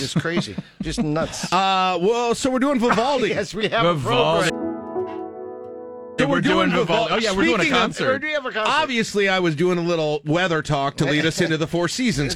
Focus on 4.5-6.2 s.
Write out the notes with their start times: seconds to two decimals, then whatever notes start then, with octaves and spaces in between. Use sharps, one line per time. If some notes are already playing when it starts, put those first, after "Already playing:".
Already playing: A3 B3 E4 G#4
4.61 E4
4.95 F#4